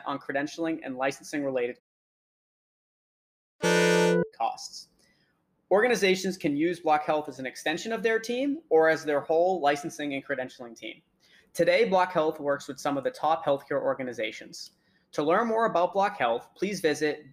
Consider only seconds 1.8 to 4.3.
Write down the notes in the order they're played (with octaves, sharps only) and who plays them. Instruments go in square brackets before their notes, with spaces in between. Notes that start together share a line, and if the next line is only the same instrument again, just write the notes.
[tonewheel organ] F3 B4 [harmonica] D4 D#4 [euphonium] A4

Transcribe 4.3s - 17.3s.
costs. Organizations can use BlocHealth as an extension of their team or as their whole licensing and credentialing team. Today, BlocHealth works with some of the top healthcare organizations. To learn more about BlocHealth, please visit